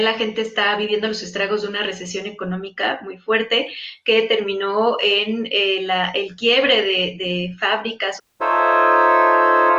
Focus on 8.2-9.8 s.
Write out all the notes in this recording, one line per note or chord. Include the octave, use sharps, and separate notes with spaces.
D#4 F4 A4 C5 C#5 E5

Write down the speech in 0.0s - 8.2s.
la gente está viviendo los estragos de una recesión económica muy fuerte que terminó en la, el quiebre de, de, fábricas